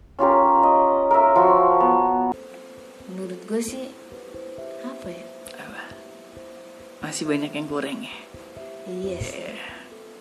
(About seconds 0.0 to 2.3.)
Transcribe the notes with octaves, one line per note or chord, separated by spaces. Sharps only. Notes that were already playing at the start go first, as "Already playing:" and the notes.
C#4 F4 G4 A#4
D#5
A#4 E5
F3 F#4 C6
B3